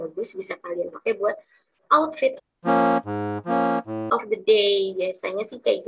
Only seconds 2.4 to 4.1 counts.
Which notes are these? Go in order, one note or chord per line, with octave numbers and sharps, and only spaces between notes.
F3 A#3 C#4
G#2
F3 A#3 C#4
A2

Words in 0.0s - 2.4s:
bagus bisa kalian pakai buat outfit